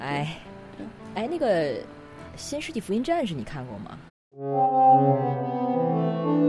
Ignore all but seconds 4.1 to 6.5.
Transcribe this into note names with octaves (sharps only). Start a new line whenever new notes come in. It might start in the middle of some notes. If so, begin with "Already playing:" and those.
C#3
C4
C4
C#3
C3
B3
B3
C3
E3
A3
E3
D4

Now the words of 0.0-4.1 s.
哎。对，哎，那个《新世纪福音战士》你看过吗？